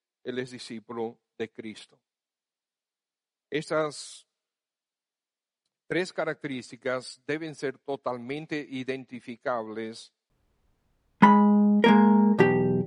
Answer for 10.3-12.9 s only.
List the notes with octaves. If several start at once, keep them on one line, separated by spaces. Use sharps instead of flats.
G#3 B5
G#3 A#3 A#4
B1 E2 G4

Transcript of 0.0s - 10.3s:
él es discípulo de Cristo. Estas tres características deben ser totalmente identificables